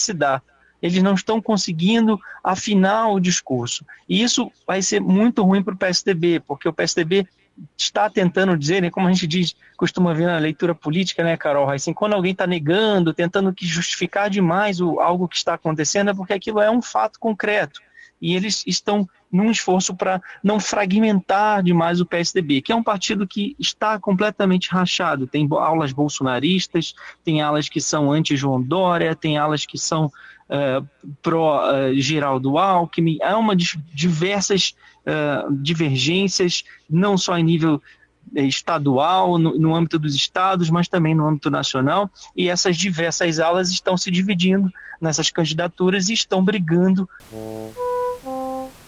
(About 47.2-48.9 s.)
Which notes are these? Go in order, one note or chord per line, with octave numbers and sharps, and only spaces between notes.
A2
B4
C4